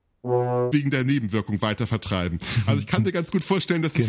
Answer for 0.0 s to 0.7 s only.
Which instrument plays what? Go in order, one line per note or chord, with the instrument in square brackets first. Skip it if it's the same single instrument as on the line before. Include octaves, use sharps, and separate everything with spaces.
[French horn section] B2